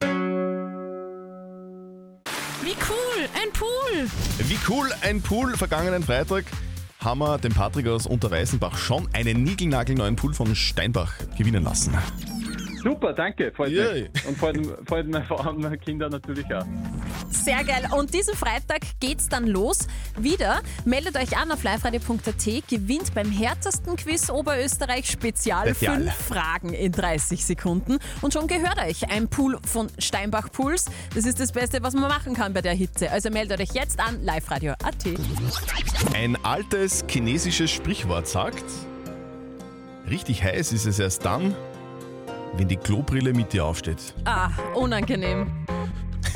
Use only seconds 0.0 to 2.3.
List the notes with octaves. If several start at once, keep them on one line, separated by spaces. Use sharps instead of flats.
F#3 C#4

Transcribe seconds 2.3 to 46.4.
Wie cool, ein Pool! Wie cool, ein Pool. Vergangenen Freitag haben wir den Patrick aus Unterweißenbach schon einen niegelnagelneuen Pool von Steinbach gewinnen lassen. Super, danke, freut Yay. mich. Und freut, freut meine Frau und meine Kinder natürlich auch. Sehr geil. Und diesen Freitag geht's dann los. Wieder. Meldet euch an auf liveradio.at, gewinnt beim härtesten Quiz Oberösterreich Spezial Spezial. fünf Fragen in 30 Sekunden. Und schon gehört euch ein Pool von Steinbach Pools. Das ist das Beste, was man machen kann bei der Hitze. Also meldet euch jetzt an liveradio.at. Ein altes chinesisches Sprichwort sagt, richtig heiß ist es erst dann, wenn die Klobrille mit dir aufsteht. Ah, unangenehm.